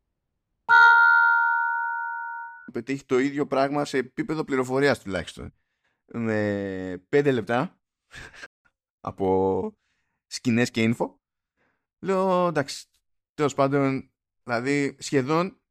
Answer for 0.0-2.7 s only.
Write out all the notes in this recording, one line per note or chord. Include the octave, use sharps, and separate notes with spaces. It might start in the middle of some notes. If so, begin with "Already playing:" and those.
A#5 F6 F#6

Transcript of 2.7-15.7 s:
πετύχει το ίδιο πράγμα σε επίπεδο πληροφορίας τουλάχιστον. Με πέντε λεπτά από σκηνές και info. Λέω εντάξει, τέλος πάντων, δηλαδή σχεδόν